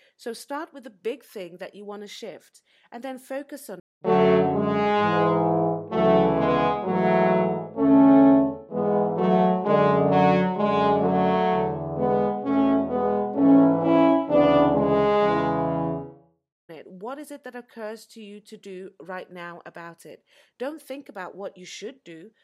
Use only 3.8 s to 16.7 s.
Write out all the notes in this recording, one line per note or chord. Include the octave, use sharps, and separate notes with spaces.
F#2 D3 F#3 A3
G#3
G#2 E3
D2 C#3 E3 F#3 A3
G#3 B3
G#2 E3 F#3 A3
E2 D3 A3 C#4
G#2 E3 G#3 B3
F#3 A3
F#2 D3 G#3
F#3
F#2 D3 G#3
F#3 A3
E2 D3
G#3 B3
E2 B2 A3 C#4
G#3 B3
G#2 E3 A3 C#4
C#4 E4
D2 C#3 E3 B3 D4
G#3
E2 C#3 E3